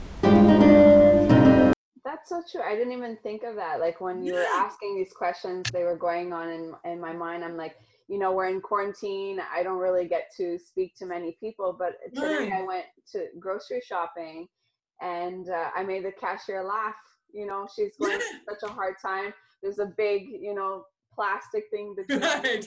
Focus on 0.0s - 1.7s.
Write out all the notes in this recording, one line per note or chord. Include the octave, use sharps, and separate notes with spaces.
G2 F3 G#3 G4
F4
D#4
D4 F4
F2 C3 G3 D#4
F4
C4 D#4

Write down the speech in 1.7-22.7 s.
That's so true. I didn't even think of that. Like when you yeah. were asking these questions, they were going on in, in my mind. I'm like, you know, we're in quarantine. I don't really get to speak to many people, but today I went to grocery shopping and uh, I made the cashier laugh. You know, she's going through such a hard time. There's a big, you know, plastic thing between right.